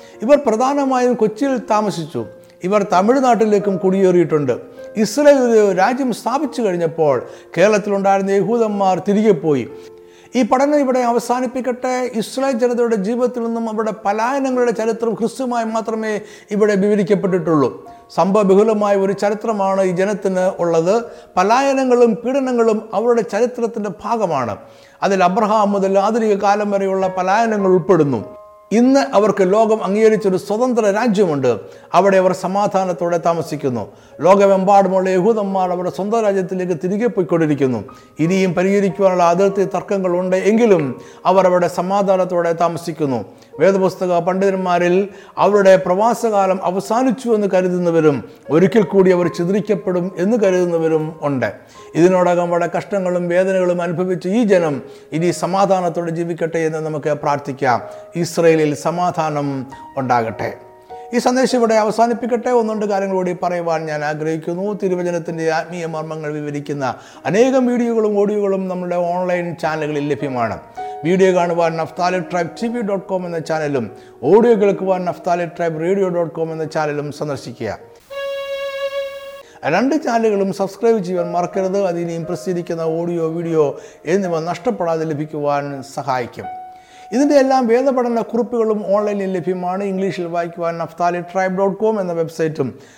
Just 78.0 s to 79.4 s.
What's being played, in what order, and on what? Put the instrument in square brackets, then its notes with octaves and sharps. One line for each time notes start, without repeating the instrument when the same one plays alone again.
[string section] C#5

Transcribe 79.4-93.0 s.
രണ്ട് ചാനലുകളും സബ്സ്ക്രൈബ് ചെയ്യാൻ മറക്കരുത്. അതിനെയും പ്രസിദ്ധീകരിക്കുന്ന ഓഡിയോ വീഡിയോ എന്നിവ നഷ്ടപ്പെടാതെ ലഭിക്കുവാൻ സഹായിക്കും. ഇതിന്റെ എല്ലാം വേദപഠന കുറിപ്പുകളും ഓൺലൈനിൽ ലഭ്യമാണ്. ഇംഗ്ലീഷിൽ വായിക്കുവാൻ നഫ്താലി ട്രൈബ് ഡോട്ട് കോം എന്ന വെബ്സൈറ്റും